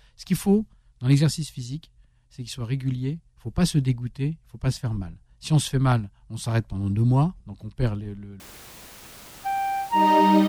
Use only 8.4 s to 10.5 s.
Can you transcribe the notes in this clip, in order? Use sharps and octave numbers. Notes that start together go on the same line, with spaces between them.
G5
G3 D#4 D#5 A#5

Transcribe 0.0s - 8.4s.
Ce qu'il faut dans l'exercice physique, c'est qu'il soit régulier. Faut pas se dégoûter. Faut pas se faire mal. Si on se fait mal, on s'arrête pendant deux mois, donc on perd